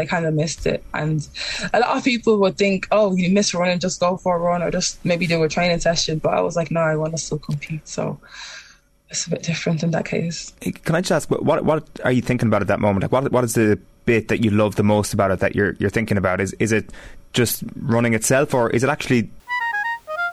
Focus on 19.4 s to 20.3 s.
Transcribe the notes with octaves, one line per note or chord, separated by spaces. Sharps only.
B5
A#5
G#5
A#5
D#5
F5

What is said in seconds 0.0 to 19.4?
kind of missed it, and a lot of people would think, oh, you miss running, just go for a run, or just maybe do a training session. But I was like, no, I want to still compete. So it's a bit different in that case. Can I just ask, what what are you thinking about at that moment? Like, what what is the bit that you love the most about it that you're you're thinking about? Is is it just running itself, or is it actually